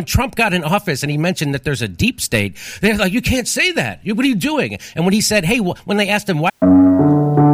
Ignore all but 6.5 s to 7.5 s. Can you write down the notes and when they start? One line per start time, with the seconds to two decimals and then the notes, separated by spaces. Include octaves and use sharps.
6.62 F#2
6.99 D3
7.37 D3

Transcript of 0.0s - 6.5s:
Trump got in office and he mentioned that there's a deep state, they're like, you can't say that. What are you doing? And when he said, hey, when they asked him, why